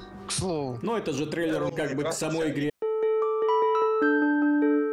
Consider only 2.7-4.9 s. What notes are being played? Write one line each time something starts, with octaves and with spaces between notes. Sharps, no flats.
A4
A4
A4 D6
A4
B5
A4
E6
A4
D4 G6
D4
D4
A4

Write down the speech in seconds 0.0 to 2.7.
к слову. Ну, это же трейлер, он как бы к самой игре.